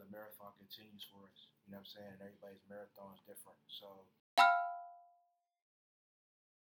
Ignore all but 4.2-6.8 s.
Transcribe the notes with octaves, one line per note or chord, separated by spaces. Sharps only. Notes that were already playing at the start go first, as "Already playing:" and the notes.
F5 G5 B5 E6 F6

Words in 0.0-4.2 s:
the marathon continues for us. You know what I'm saying? And everybody's marathon is different. So